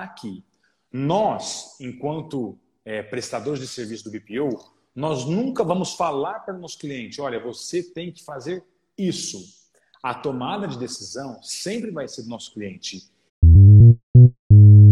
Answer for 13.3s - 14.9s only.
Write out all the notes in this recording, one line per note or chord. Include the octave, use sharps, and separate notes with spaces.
E2
G2
G#2
A#2
B2
G#2